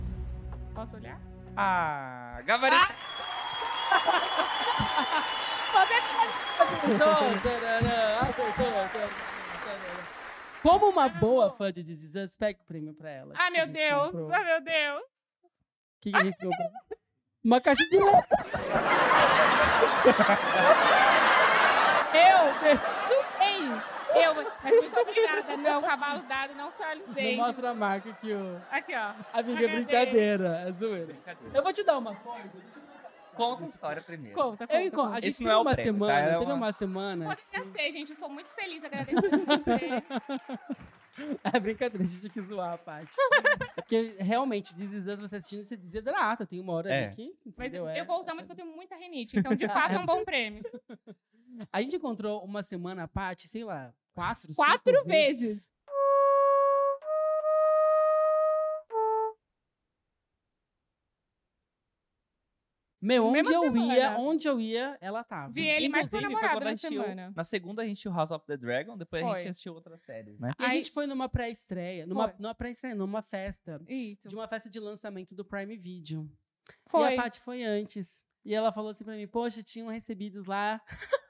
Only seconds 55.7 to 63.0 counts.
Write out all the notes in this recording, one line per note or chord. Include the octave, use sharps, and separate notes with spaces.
C#5
D#5
D#5
A4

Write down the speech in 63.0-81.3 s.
Meu, onde eu ia, semana. onde eu ia, ela tava. Vi ele mais com o namorado a na semana. Na segunda a gente assistiu House of the Dragon, depois a Foi. gente assistiu outra série, né? E a Aí- gente foi numa pré-estreia, numa, numa pré-estreia, numa festa, Isso. de uma festa de lançamento do Prime Video. Foi. E a Paty foi antes. E ela falou assim pra mim, poxa, tinham recebidos lá.